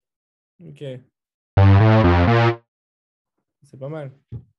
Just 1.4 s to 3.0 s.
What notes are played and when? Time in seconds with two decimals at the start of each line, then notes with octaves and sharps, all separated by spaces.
1.57 G2
1.80 A2
2.04 F2
2.27 A#2